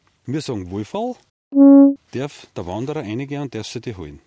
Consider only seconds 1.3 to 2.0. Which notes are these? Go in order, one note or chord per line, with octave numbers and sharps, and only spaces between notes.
C#4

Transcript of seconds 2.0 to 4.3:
darf der Wanderer reingehen und darf sie die holen.